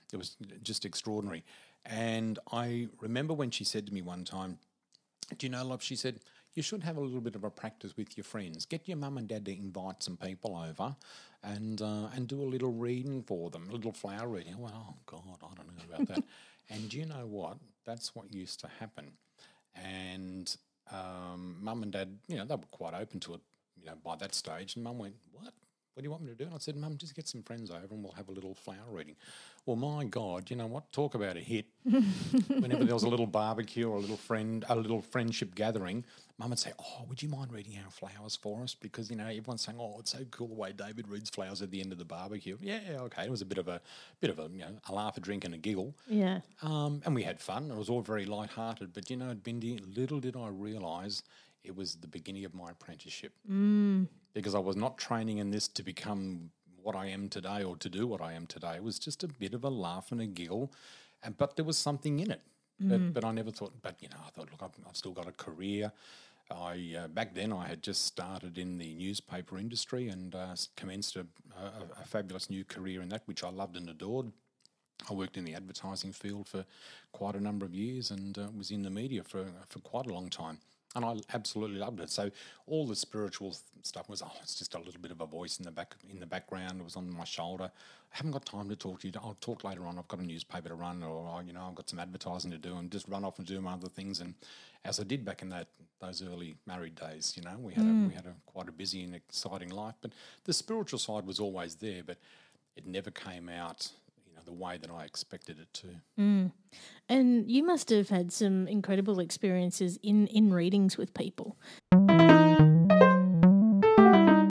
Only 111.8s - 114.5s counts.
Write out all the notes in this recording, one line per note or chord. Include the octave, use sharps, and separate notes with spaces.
F#3
G3
E4
E3
E4
D#4
D#3
E3
G3
F#3 D#5
C5
E3
F#3
G3
A3
G3
A4
A3 G4
F#4
G3 E4
D#4